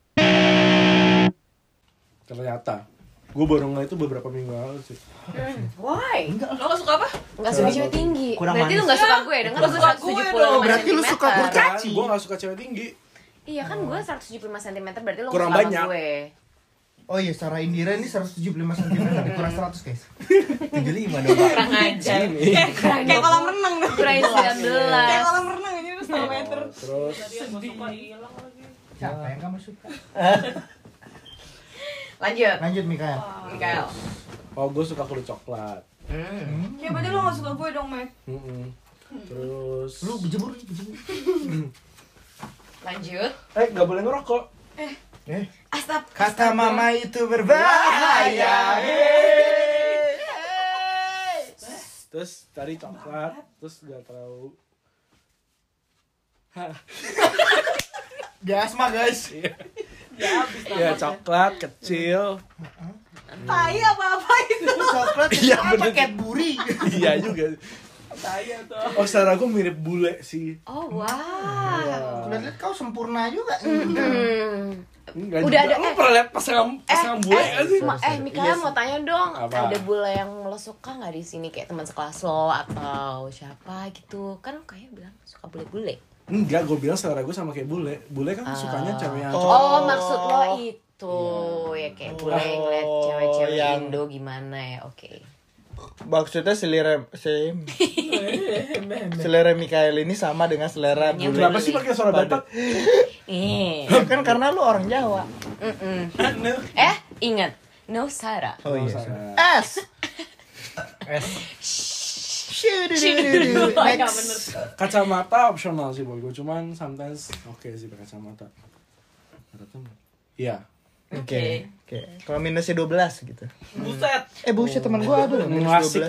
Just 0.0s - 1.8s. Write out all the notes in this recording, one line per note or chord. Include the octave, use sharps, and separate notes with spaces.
F#3 D#4